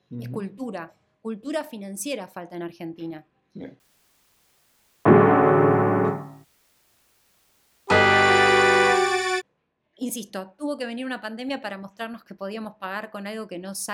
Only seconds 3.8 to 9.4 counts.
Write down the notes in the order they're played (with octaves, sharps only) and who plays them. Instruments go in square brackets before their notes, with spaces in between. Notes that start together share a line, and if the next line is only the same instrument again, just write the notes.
[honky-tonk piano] A1 D3 F#3 G#3
[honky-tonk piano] G1 A4 D#5 [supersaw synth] F#4 A6 D7 [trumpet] G4 [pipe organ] B4